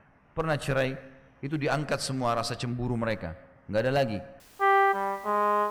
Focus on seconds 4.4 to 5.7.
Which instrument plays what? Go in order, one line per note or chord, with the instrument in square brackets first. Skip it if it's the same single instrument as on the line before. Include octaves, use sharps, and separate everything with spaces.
[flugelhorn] G4
G3
G#3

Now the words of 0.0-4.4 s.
pernah cerai, itu diangkat semua rasa cemburu mereka. Nggak ada lagi.